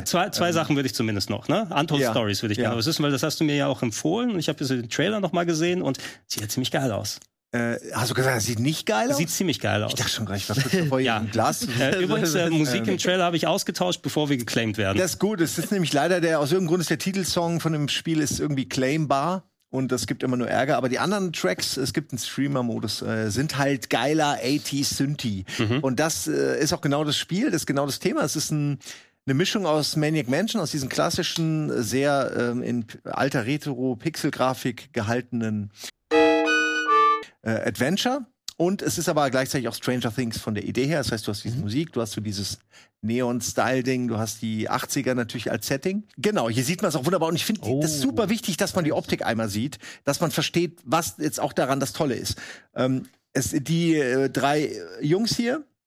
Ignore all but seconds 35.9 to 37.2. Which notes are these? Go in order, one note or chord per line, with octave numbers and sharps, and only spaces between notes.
D#4 A#4 E5 G#5
D#6 F#6
A4 D6